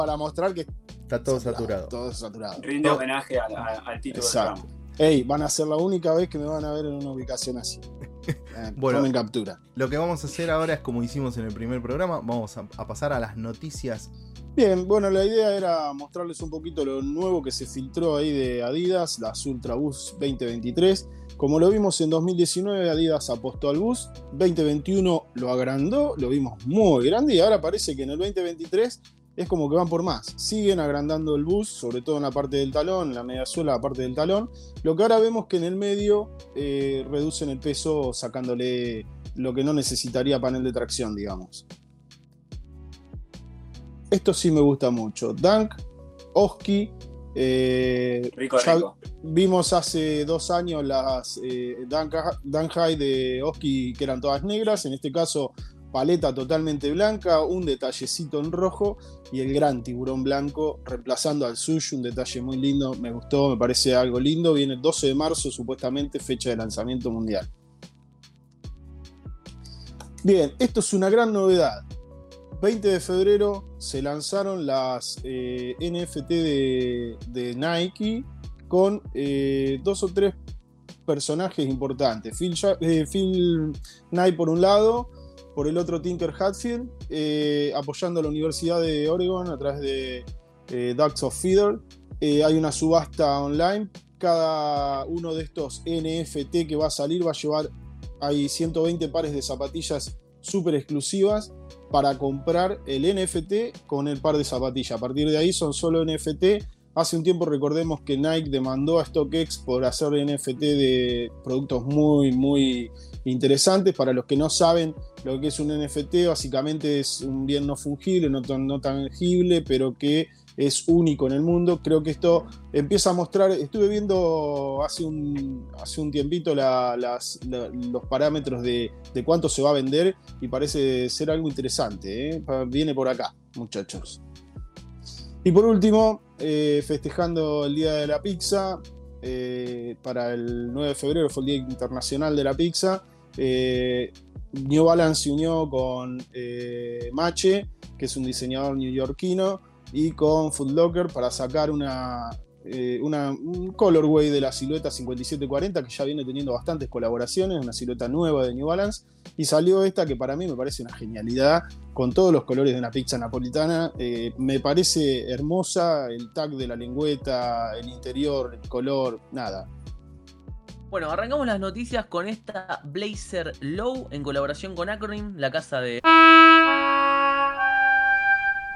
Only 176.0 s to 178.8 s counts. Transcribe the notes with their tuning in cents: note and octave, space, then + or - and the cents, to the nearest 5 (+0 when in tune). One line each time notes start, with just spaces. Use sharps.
E4 -20
C#4 +5
G5 +15